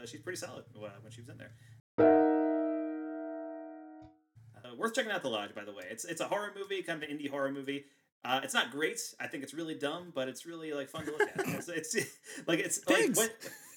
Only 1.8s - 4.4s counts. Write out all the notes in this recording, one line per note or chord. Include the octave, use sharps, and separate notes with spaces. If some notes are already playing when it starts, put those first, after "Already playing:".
D#4 A#4 E5 F#5